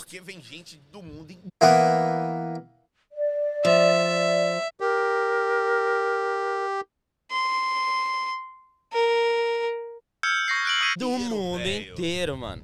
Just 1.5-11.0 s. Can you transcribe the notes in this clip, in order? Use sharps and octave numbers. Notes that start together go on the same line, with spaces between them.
E3 A#3 B3
D5
F3 E5
G4 A#4
C6
A#4
E6 F6 G6 G#6 C#7
C#6 A#6 C7
F#6 D7 F#7
C#6 D#6 F6 G#6 B6 D#7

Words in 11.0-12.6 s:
Do mundo velho. inteiro, mano.